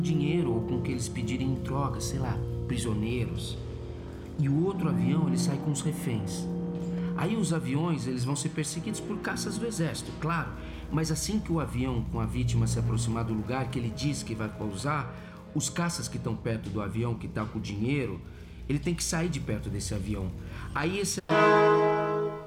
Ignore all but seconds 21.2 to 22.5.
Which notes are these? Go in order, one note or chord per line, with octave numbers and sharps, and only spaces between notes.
D#3 G#3 E4